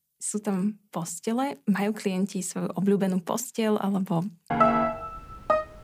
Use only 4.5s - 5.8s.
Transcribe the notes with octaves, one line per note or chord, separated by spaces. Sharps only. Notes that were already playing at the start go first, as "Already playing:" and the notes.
Already playing: D#2 C#3 E3
E5 E6
D#5 D#6